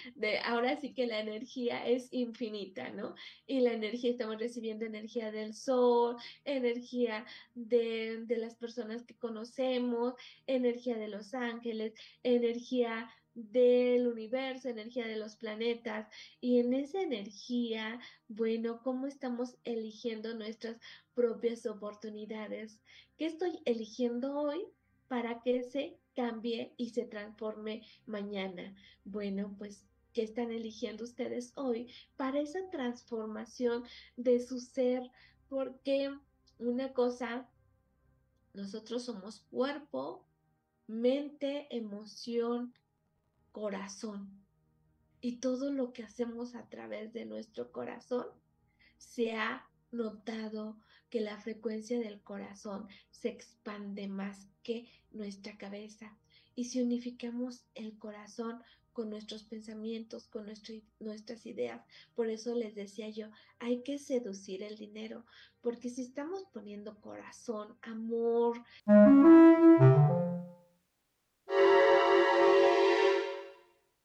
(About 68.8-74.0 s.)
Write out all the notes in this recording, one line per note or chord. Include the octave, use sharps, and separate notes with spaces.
G#3
C#4
E4
E4
C3
D3
F3
F4 G4 A4 C#5 A#5 B5